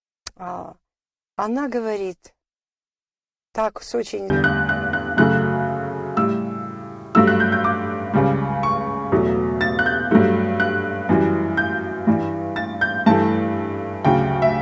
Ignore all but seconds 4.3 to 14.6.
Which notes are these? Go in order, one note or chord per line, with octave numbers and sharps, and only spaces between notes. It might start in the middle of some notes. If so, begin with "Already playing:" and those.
Already playing: E2 D3 G3 G6
F#6
F#6
F#6
F#2 C#3 F#3 A3 F#6
A2 G3 E6
G2 F#3 A3 E6
F#6
G6
G6
D6
C#2 C#3 G3
C#6
E2 B2 F#3 A3
A6
F#6
G6
G2 F#3 A3
F#6
F#2 E3 G3
G6
G2 E3 G3
A6
G6
G2 E3 A3 A5
D2 C#3 F#3 G5
E5